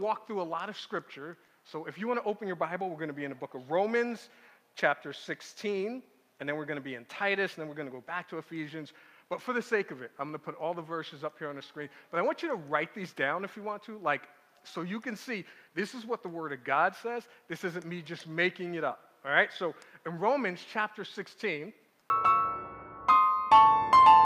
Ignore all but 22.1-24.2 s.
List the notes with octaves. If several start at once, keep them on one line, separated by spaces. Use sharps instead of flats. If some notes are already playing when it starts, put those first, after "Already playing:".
Already playing: C#6 E6
C#6 E6
C6 D#6
A5 C#6
C6
A5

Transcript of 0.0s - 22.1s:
walk through a lot of scripture. So if you want to open your Bible, we're going to be in the book of Romans, chapter 16, and then we're going to be in Titus, and then we're going to go back to Ephesians. But for the sake of it, I'm going to put all the verses up here on the screen. But I want you to write these down if you want to, like, so you can see this is what the Word of God says. This isn't me just making it up. All right? So in Romans chapter 16,